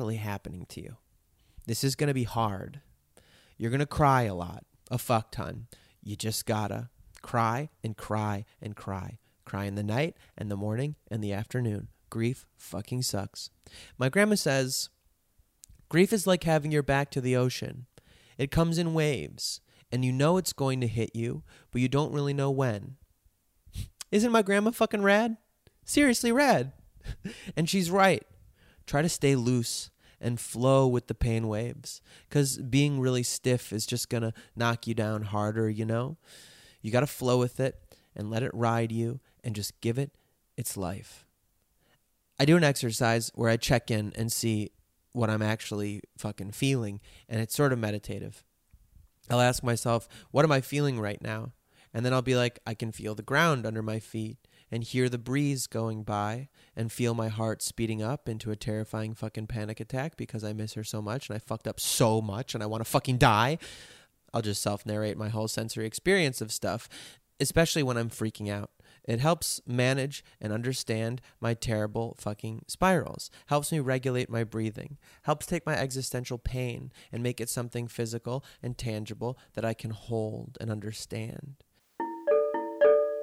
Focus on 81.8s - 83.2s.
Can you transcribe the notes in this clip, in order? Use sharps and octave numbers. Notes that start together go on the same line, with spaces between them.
E4
A4 D5
E4
A4 D5